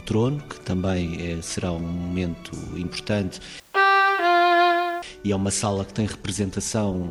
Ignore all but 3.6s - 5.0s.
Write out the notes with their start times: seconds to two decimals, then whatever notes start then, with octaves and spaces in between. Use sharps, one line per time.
3.75 G4
4.21 F4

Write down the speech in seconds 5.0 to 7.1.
e é uma sala que tem representação